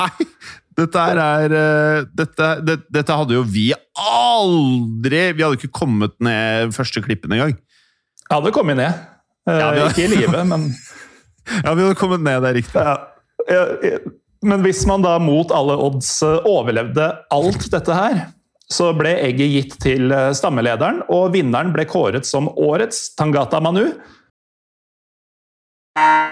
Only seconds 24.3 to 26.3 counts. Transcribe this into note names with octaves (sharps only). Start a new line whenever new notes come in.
D#3